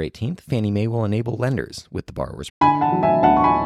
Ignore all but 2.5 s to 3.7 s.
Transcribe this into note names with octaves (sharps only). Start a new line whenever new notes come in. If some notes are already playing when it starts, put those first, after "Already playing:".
D3 G#5 B5
F#5 A5
F#3
E5 G#5
D2 F#5 A5
C#6
G#5 B5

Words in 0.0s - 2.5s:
18th, Fannie Mae will enable lenders, with the borrower's